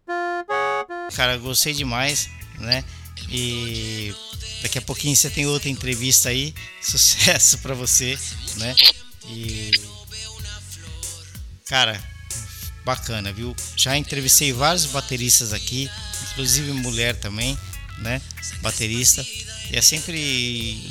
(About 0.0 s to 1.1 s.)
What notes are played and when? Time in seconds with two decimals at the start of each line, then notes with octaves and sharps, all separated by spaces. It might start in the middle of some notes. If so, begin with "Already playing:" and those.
0.08 F4
0.49 G#4 C#5 F#5
0.90 F4